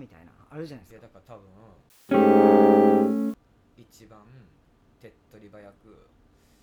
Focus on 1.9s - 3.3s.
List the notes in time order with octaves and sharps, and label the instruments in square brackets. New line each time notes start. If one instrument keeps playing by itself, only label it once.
[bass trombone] G#2 [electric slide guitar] A3 C#4 [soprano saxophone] G4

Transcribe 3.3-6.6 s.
一番手っ取り早く